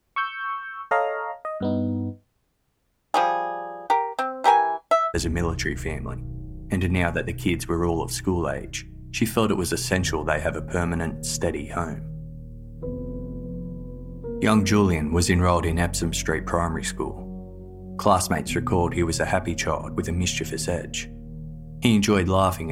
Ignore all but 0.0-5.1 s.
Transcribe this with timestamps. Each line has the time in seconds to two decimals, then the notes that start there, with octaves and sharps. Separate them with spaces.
0.16 C#6 E6 G6
0.91 A4 C#5 D#5 F5 A#5
1.45 D#5
1.60 G2 B3 D#4
3.14 F3 G3 G#4
3.90 G4 A#4
4.19 C4
4.44 E3 G4 A#4 G#5
4.91 E5